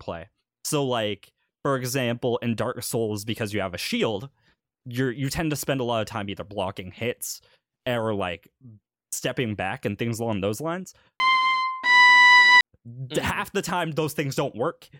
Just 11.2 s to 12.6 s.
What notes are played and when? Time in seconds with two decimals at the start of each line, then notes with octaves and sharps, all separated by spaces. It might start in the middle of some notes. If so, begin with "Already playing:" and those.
Already playing: C6
11.87 B5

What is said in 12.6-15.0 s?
Mhm. Half the time those things don't work.